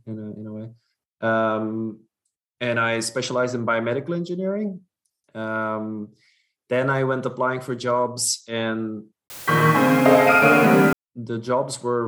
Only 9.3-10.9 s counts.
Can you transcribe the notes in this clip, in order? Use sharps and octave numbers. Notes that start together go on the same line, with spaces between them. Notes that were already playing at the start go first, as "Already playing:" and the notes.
A#1 D#3 C#6 G6 B6
C#3 C4 G#5
G#4 A4 C5 D#5 F5 A5
F5 D#6 F6 D7 D#7
D3 A#3 C#5
C3 E3 G3